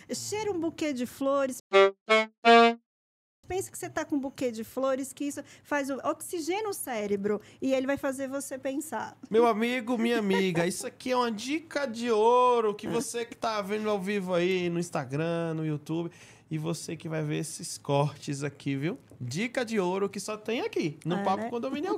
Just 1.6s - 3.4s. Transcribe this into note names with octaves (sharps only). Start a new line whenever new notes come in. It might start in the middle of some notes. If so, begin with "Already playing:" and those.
G3
A3
A#3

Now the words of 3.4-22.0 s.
pensa que você está com um buquê de flores, que isso faz o, oxigena o cérebro e ele vai fazer você pensar. Meu amigo, minha amiga, isso aqui é uma dica de ouro que você que tá vendo ao vivo aí no Instagram, no YouTube, e você que vai ver esses cortes aqui, viu? Dica de ouro que só tem aqui, no É, Papo né? Condominial